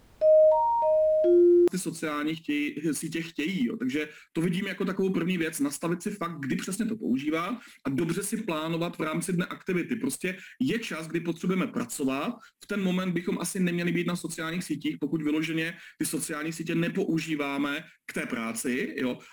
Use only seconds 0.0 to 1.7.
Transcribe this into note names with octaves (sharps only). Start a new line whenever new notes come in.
D#5
A#5
D#5
F4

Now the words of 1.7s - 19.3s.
ty sociální chtějí, sítě chtějí. Jo? Takže to vidím jako takovou první věc, nastavit si fakt, kdy přesně to používá a dobře si plánovat v rámci dne aktivity. Prostě je čas, kdy potřebujeme pracovat, v ten moment bychom asi neměli být na sociálních sítích, pokud vyloženě ty sociální sítě nepoužíváme k té práci, jo.